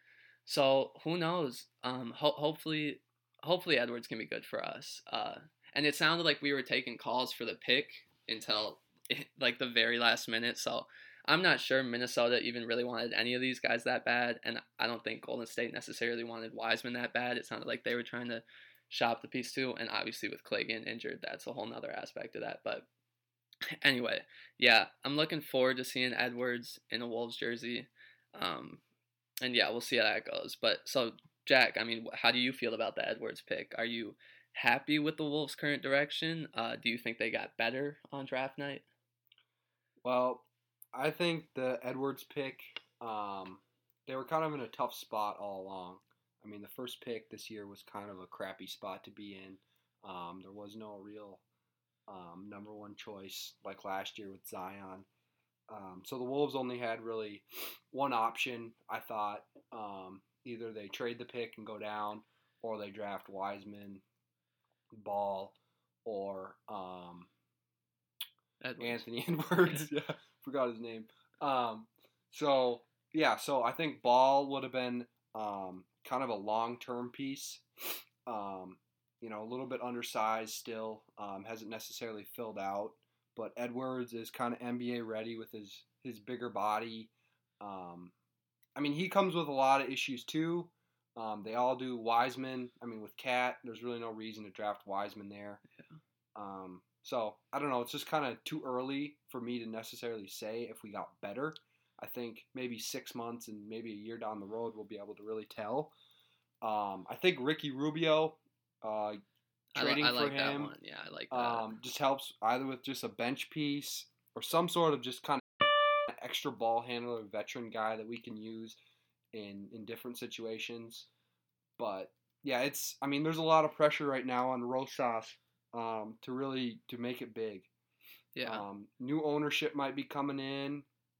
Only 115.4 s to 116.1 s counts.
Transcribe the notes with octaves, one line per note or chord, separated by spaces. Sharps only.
D5